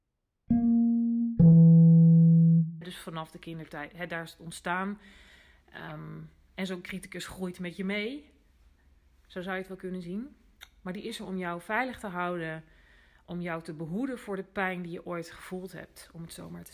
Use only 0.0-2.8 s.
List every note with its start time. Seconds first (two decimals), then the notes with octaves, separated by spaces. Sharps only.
0.50 A#3
1.39 E3